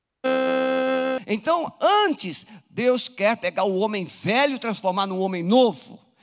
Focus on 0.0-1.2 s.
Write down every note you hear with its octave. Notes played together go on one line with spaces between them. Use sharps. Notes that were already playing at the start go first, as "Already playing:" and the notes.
C4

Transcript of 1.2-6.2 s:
Então, antes, Deus quer pegar o homem velho e transformar num homem novo.